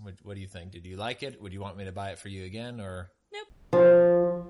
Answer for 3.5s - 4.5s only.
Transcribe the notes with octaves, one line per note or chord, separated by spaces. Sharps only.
F3